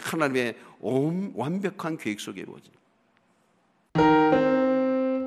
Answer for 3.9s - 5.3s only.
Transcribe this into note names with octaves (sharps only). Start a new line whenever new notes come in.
D#3 A#4
C4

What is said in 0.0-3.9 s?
하나님의 온 완벽한 계획 속에 이루어집니다.